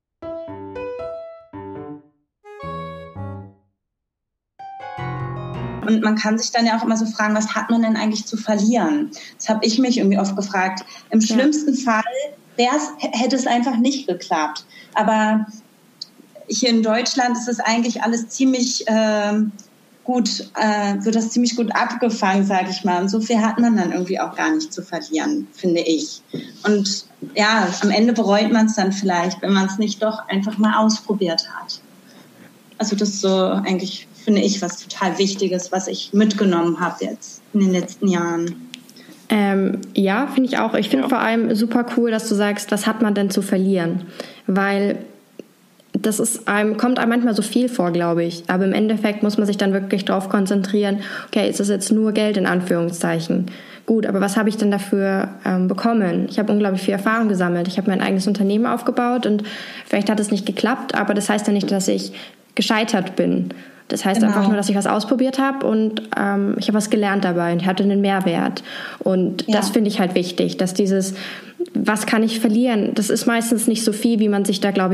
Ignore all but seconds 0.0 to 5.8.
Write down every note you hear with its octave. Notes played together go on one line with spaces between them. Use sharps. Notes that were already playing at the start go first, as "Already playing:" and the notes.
E4
G2
B4
E5
G2
D3
G#4
E2 C#5 C#6
G2 C#4
G5
C5 C#5 F#5 G#5
F1 F4 B4 C#6 A#6
A#2 F4
D#5
B1 A#3 A#4 A#5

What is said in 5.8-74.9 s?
Und man kann sich dann ja auch immer so fragen, was hat man denn eigentlich zu verlieren? Das habe ich mich irgendwie oft gefragt. Im schlimmsten ja. Fall hätte es einfach nicht geklappt. Aber hier in Deutschland ist es eigentlich alles ziemlich äh, gut, äh, wird das ziemlich gut abgefangen, sage ich mal. Und so viel hat man dann irgendwie auch gar nicht zu verlieren, finde ich. Und ja, am Ende bereut man es dann vielleicht, wenn man es nicht doch einfach mal ausprobiert hat. Also das ist so eigentlich, finde ich, was total Wichtiges, was ich mitgenommen habe jetzt in den letzten Jahren. Ähm, ja, finde ich auch. Ich finde ja. vor allem super cool, dass du sagst, was hat man denn zu verlieren? Weil das ist einem, kommt einem manchmal so viel vor, glaube ich. Aber im Endeffekt muss man sich dann wirklich darauf konzentrieren, okay, ist das jetzt nur Geld in Anführungszeichen? Gut, aber was habe ich denn dafür ähm, bekommen? Ich habe unglaublich viel Erfahrung gesammelt. Ich habe mein eigenes Unternehmen aufgebaut und vielleicht hat es nicht geklappt, aber das heißt ja nicht, dass ich gescheitert bin. Das heißt genau. einfach nur, dass ich was ausprobiert habe und ähm, ich habe was gelernt dabei und hatte einen Mehrwert. Und ja. das finde ich halt wichtig, dass dieses, was kann ich verlieren, das ist meistens nicht so viel, wie man sich da, glaube